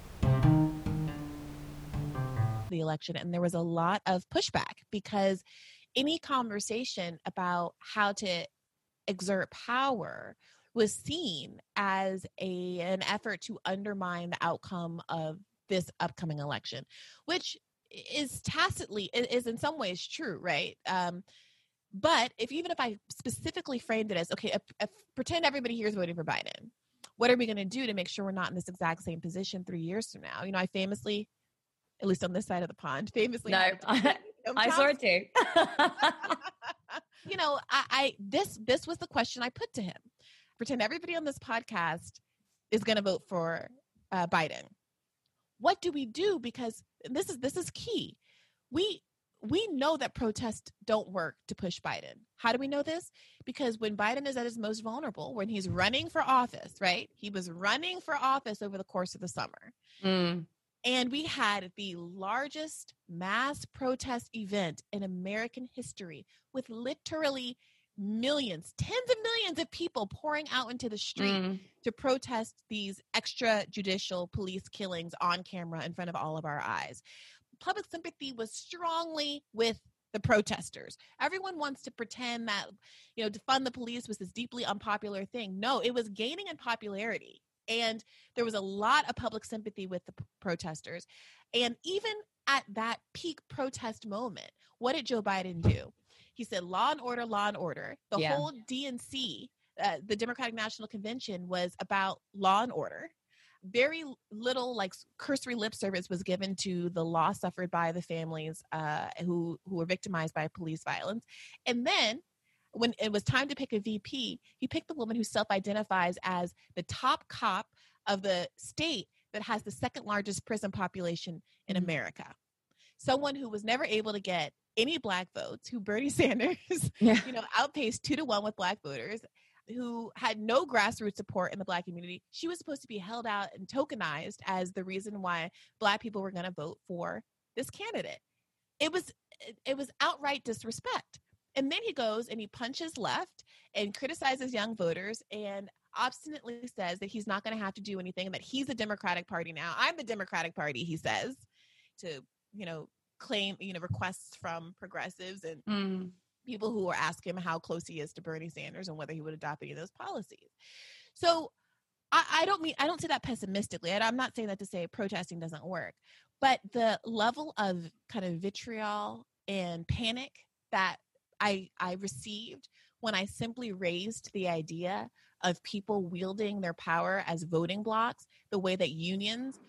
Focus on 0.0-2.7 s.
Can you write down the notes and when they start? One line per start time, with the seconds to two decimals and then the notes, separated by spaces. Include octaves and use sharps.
0.23 C3
0.43 D#3
0.86 D#3
1.07 D3
1.93 D3
2.14 C3
2.36 A2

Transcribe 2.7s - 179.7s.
the election. And there was a lot of pushback because any conversation about how to exert power was seen as a an effort to undermine the outcome of this upcoming election, which is tacitly is in some ways true, right? Um, but if even if I specifically framed it as okay, if, if, pretend everybody here is voting for Biden, what are we going to do to make sure we're not in this exact same position three years from now? You know, I famously, at least on this side of the pond, famously. No, I, I saw it too. you know, I, I this this was the question I put to him pretend everybody on this podcast is going to vote for uh, Biden. What do we do? Because this is this is key. We we know that protests don't work to push Biden. How do we know this? Because when Biden is at his most vulnerable, when he's running for office, right? He was running for office over the course of the summer. Mm. And we had the largest mass protest event in American history with literally millions, tens of millions of people pouring out into the street mm. to protest these extrajudicial police killings on camera in front of all of our eyes. Public sympathy was strongly with the protesters. Everyone wants to pretend that, you know, defund the police was this deeply unpopular thing. No, it was gaining in popularity. And there was a lot of public sympathy with the protesters. And even at that peak protest moment, what did Joe Biden do? He said, law and order, law and order. The yeah. whole DNC, uh, the Democratic National Convention, was about law and order. Very little, like cursory lip service, was given to the loss suffered by the families uh, who who were victimized by police violence. And then, when it was time to pick a VP, he picked the woman who self-identifies as the top cop of the state that has the second largest prison population in mm-hmm. America. Someone who was never able to get any black votes, who Bernie Sanders, yeah. you know, outpaced two to one with black voters, who had no grassroots support in the black community. She was supposed to be held out and tokenized as the reason why black people were going to vote for this candidate. It was it was outright disrespect. And then he goes and he punches left and criticizes young voters and obstinately says that he's not going to have to do anything, and that he's the Democratic Party now. I'm the Democratic Party, he says, to, you know, claim, you know, requests from progressives and mm. people who are asking him how close he is to Bernie Sanders and whether he would adopt any of those policies. So I, I don't mean I don't say that pessimistically. I'm not saying that to say protesting doesn't work, but the level of kind of vitriol and panic that I I received when I simply raised the idea of people wielding their power as voting blocks, the way that unions